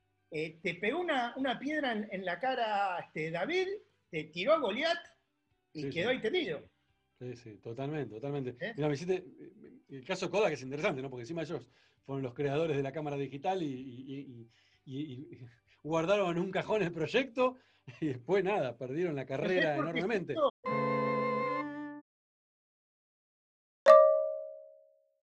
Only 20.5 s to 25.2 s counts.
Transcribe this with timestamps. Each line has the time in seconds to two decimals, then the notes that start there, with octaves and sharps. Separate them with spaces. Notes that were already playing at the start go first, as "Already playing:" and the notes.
20.66 C#3 A3 B4 C5
21.46 D4
23.86 C#5 D#5 D6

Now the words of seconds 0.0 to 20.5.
eh, te pegó una, una piedra en, la cara este, David, te tiró a Goliat y quedó ahí tendido. Sí, sí, totalmente, totalmente. ¿Eh? el caso Kodak es interesante, ¿no? Porque encima ellos fueron los creadores de la cámara digital y, guardaron en un cajón el proyecto y después nada, perdieron la carrera enormemente.